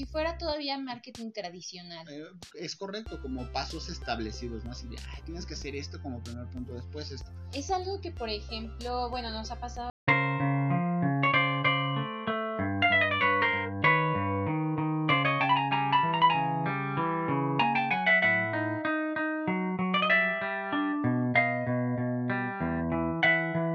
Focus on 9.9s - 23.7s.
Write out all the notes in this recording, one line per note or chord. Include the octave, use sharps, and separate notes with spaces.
C#3 A#4 C5
C#3
F3
C#3
C#5
C#3 C5 D5
C#3 C5 D5
A3
A3
G2
F5
G2 E5
D#5
D5
G2 B4 C#5
A#4 C5
G2
D#3 B4 C#5
G2
D#3
D#3
C#3 C5 D5
C#5 D#5
C#3 G5 A5
B5
G#5 A#5
G3 G#5 A#5
A5 B5
E3
A#5
B5
C#3 G#5 A#5
G3
E3
C#3
A#3 G#5 A#5
G5 A5
F#3 F#5 G#5
E5 F#5
A2 E5 F#5
D#4
D#4
D#4
F#3
F#3
D5
D#5
G3 D5 E5
G3
D4
B2
B2 D#5 F5
B2
B2
G3
E2
E3
E3 E5 F#5
E3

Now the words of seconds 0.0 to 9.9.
fuera todavía marketing tradicional. Eh, es correcto, como pasos establecidos, ¿no? Así de, ay, tienes que hacer esto como primer punto, después esto. Es algo que, por ejemplo, bueno, nos ha pasado